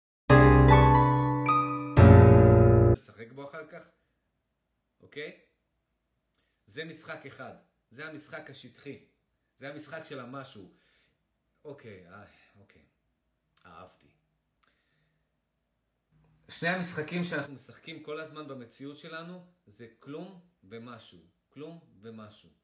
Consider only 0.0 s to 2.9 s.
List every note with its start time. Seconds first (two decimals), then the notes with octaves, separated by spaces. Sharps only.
0.29 C2 C4 D4 G#4
0.68 B4 A5 C#6
0.95 B5
1.46 D#6 D7
1.96 A#1 F#2 A3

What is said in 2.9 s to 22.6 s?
לשחק בו אחר כך, אוקיי? זה משחק אחד, זה המשחק השטחי, זה המשחק של המשהו. אוקיי, אה, אוקיי, אהבתי. שני המשחקים שאנחנו משחקים כל הזמן במציאות שלנו זה כלום ומשהו, כלום ומשהו,